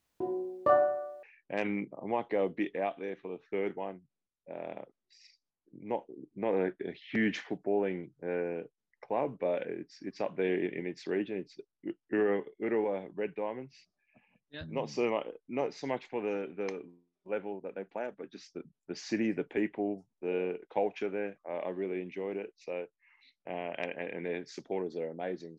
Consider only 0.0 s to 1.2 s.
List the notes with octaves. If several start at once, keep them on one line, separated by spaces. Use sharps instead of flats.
F#4
D5 F#5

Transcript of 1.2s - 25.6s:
And I might go a bit out there for the third one. Uh, not not a, a huge footballing uh, club, but it's it's up there in, in its region. It's Urawa Red Diamonds. Yeah. Not so much, not so much for the the level that they play at, but just the, the city, the people, the culture there. I, I really enjoyed it. So, uh, and, and, their supporters are amazing.